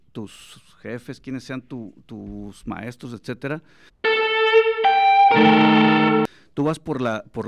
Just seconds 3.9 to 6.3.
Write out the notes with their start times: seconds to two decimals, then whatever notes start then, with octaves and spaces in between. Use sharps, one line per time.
4.05 A4
4.85 G5
5.31 D#3 A3 A4 A#4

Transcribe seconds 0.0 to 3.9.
tus jefes, quiénes sean tus maestros, etcétera,